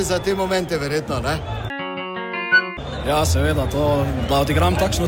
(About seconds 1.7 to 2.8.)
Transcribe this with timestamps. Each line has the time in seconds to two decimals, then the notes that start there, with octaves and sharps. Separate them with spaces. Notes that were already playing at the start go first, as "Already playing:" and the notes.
Already playing: C#4
1.79 F#3
1.97 F#3
2.16 A#3
2.33 F4
2.52 F#3 F#6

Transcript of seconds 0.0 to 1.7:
za te momente, verjetno. Ne?